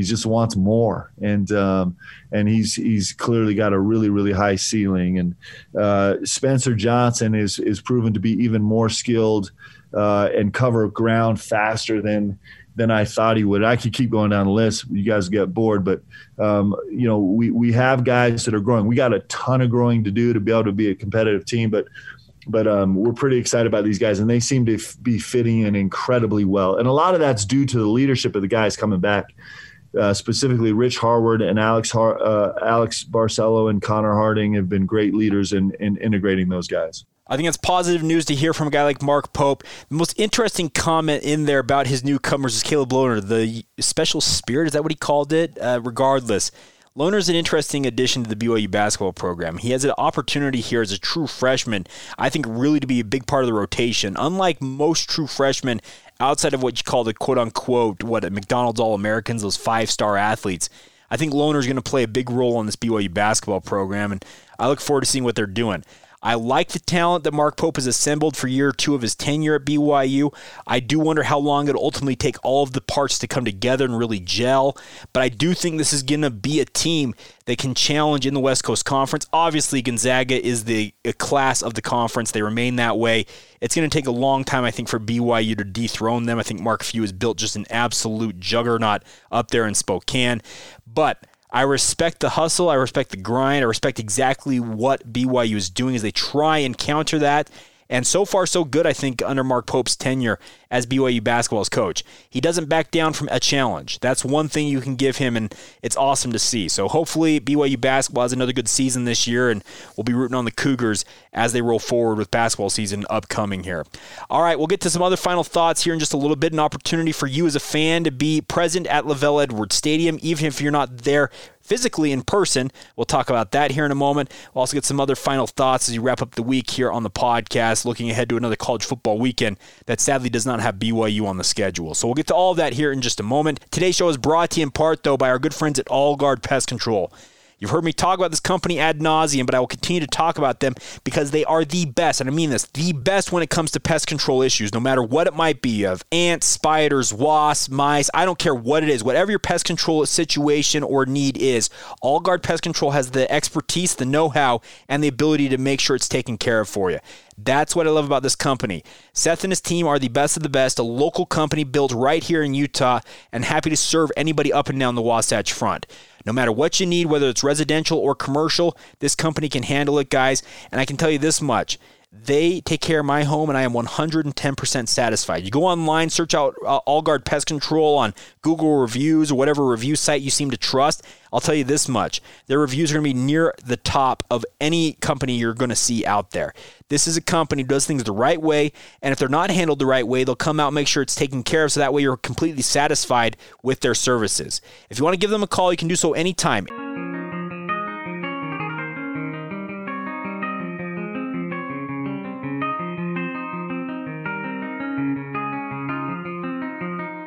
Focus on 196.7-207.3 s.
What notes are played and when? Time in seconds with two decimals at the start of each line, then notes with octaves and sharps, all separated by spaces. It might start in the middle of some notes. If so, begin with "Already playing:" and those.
Already playing: A#3 C#5
196.78 C#4
196.96 F3
197.14 D#4
197.32 F3
197.51 F3
197.69 G#3 D#5
197.88 D#4
198.06 F3
198.23 C#4 C#5
198.42 D#3
198.52 G4
198.59 D#3 G#4
198.69 A#4
198.78 A#3 C5
198.96 C#4
199.15 D#3
199.33 D#4
199.51 G3
199.69 G3
199.87 C4 C#5
200.06 D#4
200.25 G3
200.42 C4 D#5
200.60 F3
200.79 F3
200.97 G#3
201.15 C4
201.34 F3
201.51 C4 C#5
201.70 C#3
201.89 C#3
202.06 G3
202.25 C4
202.43 C#3
202.62 D#4 D#5
202.79 F3
202.98 F3
203.16 C4 C5
203.35 D#4
203.53 F3
203.70 C4
203.89 D#4
204.06 D#3
204.26 G3 A#4
204.44 C4
204.62 D#4
204.80 C#4
204.98 C#3
205.16 C#3
205.34 G#3 G#4
205.53 C#4
205.71 C#3
205.89 D#4 F4
206.08 F3
206.25 F3
206.44 C4
206.62 D#4
206.81 F3
206.99 D#4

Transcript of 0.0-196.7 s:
He just wants more, and um, and he's he's clearly got a really really high ceiling. And uh, Spencer Johnson is is proven to be even more skilled uh, and cover ground faster than than I thought he would. I could keep going down the list. You guys get bored, but um, you know we we have guys that are growing. We got a ton of growing to do to be able to be a competitive team, but but um, we're pretty excited about these guys, and they seem to f- be fitting in incredibly well. And a lot of that's due to the leadership of the guys coming back, uh, specifically Rich Harward and Alex Har- uh, Alex Barcelo and Connor Harding have been great leaders in, in integrating those guys. I think it's positive news to hear from a guy like Mark Pope. The most interesting comment in there about his newcomers is Caleb Lohner, the special spirit. Is that what he called it? Uh, regardless, Lohner's an interesting addition to the BYU basketball program. He has an opportunity here as a true freshman, I think, really to be a big part of the rotation. Unlike most true freshmen outside of what you call the quote unquote, what, McDonald's All Americans, those five star athletes, I think Lohner's going to play a big role in this BYU basketball program, and I look forward to seeing what they're doing. I like the talent that Mark Pope has assembled for year two of his tenure at BYU. I do wonder how long it'll ultimately take all of the parts to come together and really gel. But I do think this is going to be a team that can challenge in the West Coast Conference. Obviously, Gonzaga is the class of the conference. They remain that way. It's going to take a long time, I think, for BYU to dethrone them. I think Mark Few has built just an absolute juggernaut up there in Spokane. But I respect the hustle. I respect the grind. I respect exactly what BYU is doing as they try and counter that and so far, so good, I think, under Mark Pope's tenure as BYU basketball's coach. He doesn't back down from a challenge. That's one thing you can give him, and it's awesome to see. So hopefully, BYU basketball has another good season this year, and we'll be rooting on the Cougars as they roll forward with basketball season upcoming here. All right, we'll get to some other final thoughts here in just a little bit. An opportunity for you as a fan to be present at LaVell Edwards Stadium, even if you're not there physically in person. We'll talk about that here in a moment. We'll also get some other final thoughts as you wrap up the week here on the podcast, looking ahead to another college football weekend that sadly does not have BYU on the schedule. So we'll get to all of that here in just a moment. Today's show is brought to you in part, though, by our good friends at All Guard Pest Control. You've heard me talk about this company ad nauseum, but I will continue to talk about them because they are the best, and I mean this, the best when it comes to pest control issues, no matter what it might be of ants, spiders, wasps, mice, I don't care what it is, whatever your pest control situation or need is, All Guard Pest Control has the expertise, the know how, and the ability to make sure it's taken care of for you. That's what I love about this company. Seth and his team are the best of the best, a local company built right here in Utah, and happy to serve anybody up and down the Wasatch Front. No matter what you need, whether it's residential or commercial, this company can handle it, guys. And I can tell you this much they take care of my home, and I am 110% satisfied. You go online, search out uh, All Guard Pest Control on Google reviews or whatever review site you seem to trust. I'll tell you this much their reviews are going to be near the top of any company you're going to see out there. This is a company who does things the right way, and if they're not handled the right way, they'll come out and make sure it's taken care of so that way you're completely satisfied with their services. If you want to give them a call, you can do so anytime.